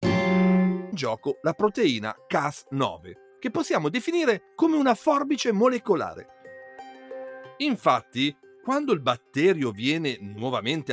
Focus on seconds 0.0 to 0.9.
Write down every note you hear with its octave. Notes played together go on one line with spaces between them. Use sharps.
F#3 F4 G4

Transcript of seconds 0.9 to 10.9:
gioco la proteina Cas9, che possiamo definire come una forbice molecolare. Infatti, quando il batterio viene nuovamente